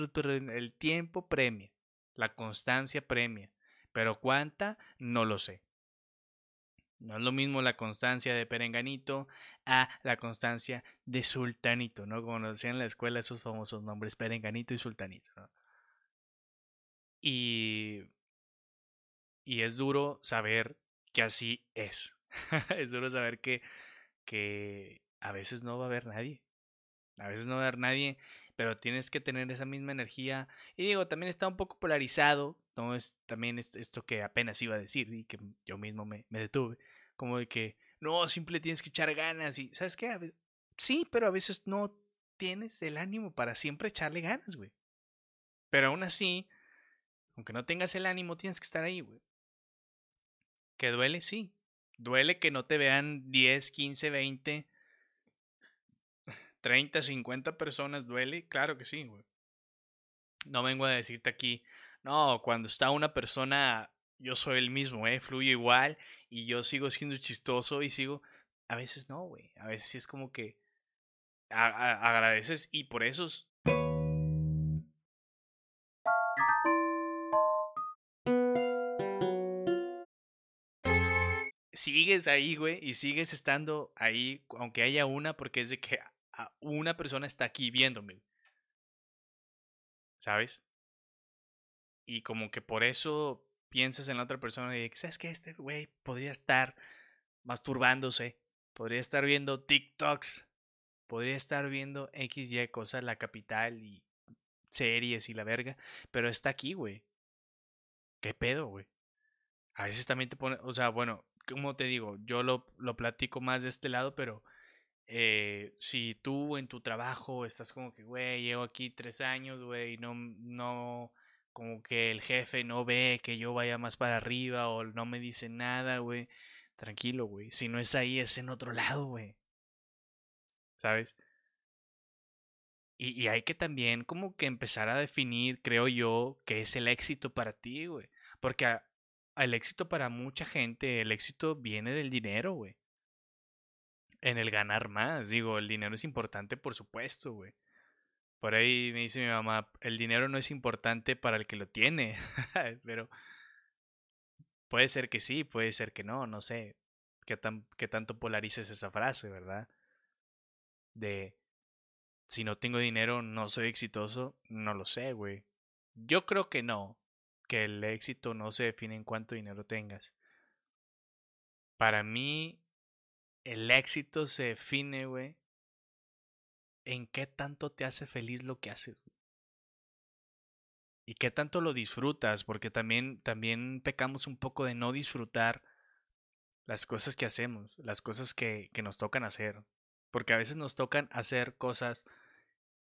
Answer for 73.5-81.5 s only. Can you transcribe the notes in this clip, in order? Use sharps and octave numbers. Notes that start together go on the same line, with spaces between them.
D#2 B4 C#5
E5 F5 A5 C#6 F6
A#5 D6 D#6 G#6 A6 B6
A5 A#5 D#6 G6 A6
E4 D5 C6 A6 D7
D#5 A5 C6
D#6
B3
F5
G3
F#3
F4
F2 C4 G#4 A4 C#7